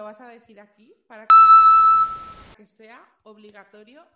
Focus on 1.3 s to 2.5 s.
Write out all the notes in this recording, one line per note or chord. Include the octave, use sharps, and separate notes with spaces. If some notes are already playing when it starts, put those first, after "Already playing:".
Already playing: E6